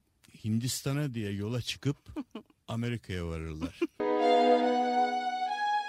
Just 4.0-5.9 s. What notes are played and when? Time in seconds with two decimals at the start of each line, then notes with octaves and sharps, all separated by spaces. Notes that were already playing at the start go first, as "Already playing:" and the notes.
Already playing: B3 D#4 G#4
4.20 F5
4.63 F#5
5.50 G#5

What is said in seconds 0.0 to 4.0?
Hindistan'a diye yola çıkıp Amerika'ya varırlar.